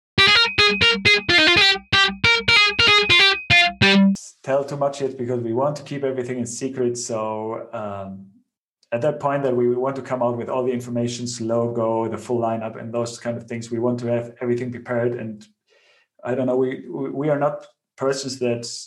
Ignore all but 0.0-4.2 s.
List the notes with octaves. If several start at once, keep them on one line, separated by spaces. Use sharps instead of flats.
G4
G#4
A#4
G#4
A#4
G#4
F4
D#4
F4
G#4
G4
G4
A#4
A#4
G#4
A#4
G#4
F4
G4
F4
G3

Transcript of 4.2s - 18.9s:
tell too much yet because we want to keep everything in secret. So, um, at that point that we want to come out with all the informations logo the full lineup and those kind of things we want to have everything prepared. And i don't know we we are not persons that